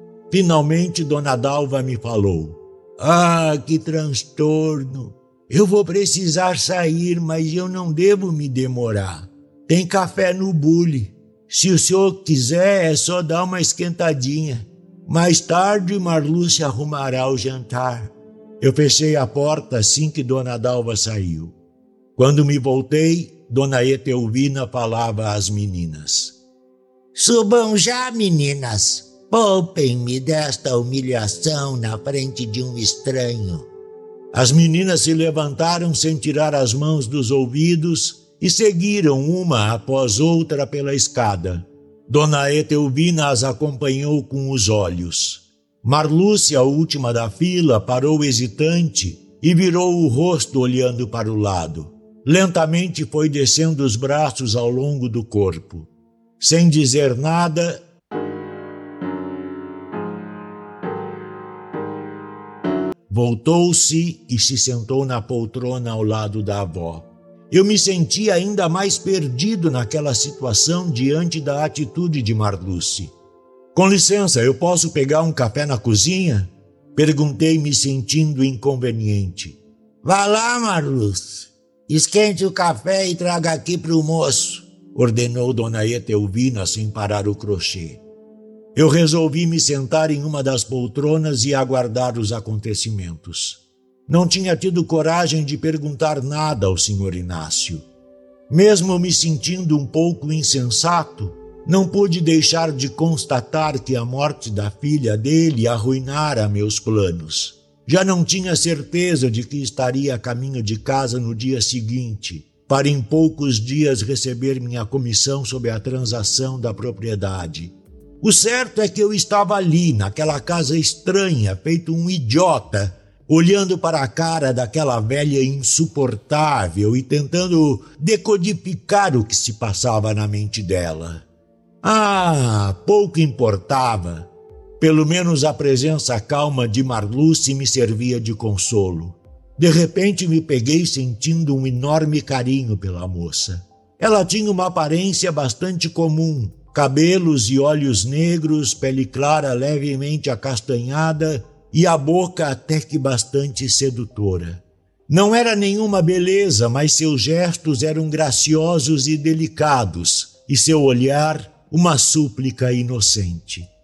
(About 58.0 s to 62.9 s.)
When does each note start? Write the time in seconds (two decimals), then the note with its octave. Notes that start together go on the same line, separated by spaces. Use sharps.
58.11 G2 D#3 G#3 F#4 G#4
59.01 F#2 D3 F#3
59.92 G#2 F3 G#3
60.83 G#2 D#3 F#3 G4 A4
61.73 G#2 D#3 G3
62.64 F#2 D3 F#3 E4 F#4